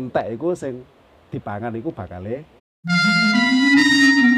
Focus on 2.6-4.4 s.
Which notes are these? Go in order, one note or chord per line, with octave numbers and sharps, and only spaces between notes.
E3
F3 F5
G#3
A3
B3 B5
C4
C#4
D4 A#5
C#4
C#4
B3